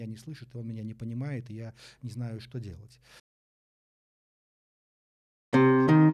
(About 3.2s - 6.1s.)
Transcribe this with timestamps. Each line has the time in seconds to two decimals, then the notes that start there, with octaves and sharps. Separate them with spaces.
5.54 C3
5.89 D#3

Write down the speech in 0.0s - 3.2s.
не слышит, и он меня не понимает, и я не знаю, что делать.